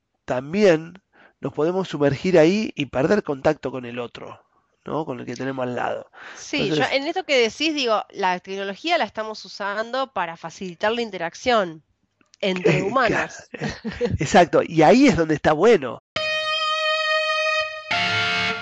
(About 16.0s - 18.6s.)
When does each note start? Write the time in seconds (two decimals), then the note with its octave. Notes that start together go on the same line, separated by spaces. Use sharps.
16.17 D#5
17.91 A4 F5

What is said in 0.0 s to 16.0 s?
también nos podemos sumergir ahí y perder contacto con el otro, ¿no? Con el que tenemos al lado. Sí, yo en esto que decís, digo, la tecnología la estamos usando para facilitar la interacción entre humanos. exacto. Y ahí es donde está bueno.